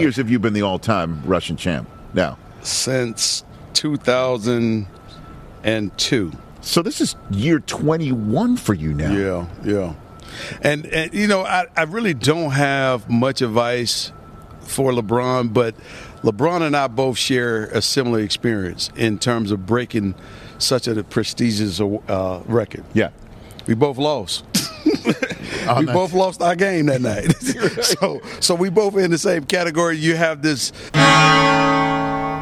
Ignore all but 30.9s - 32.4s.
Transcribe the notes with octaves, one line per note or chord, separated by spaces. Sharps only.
D#3 A3 C#4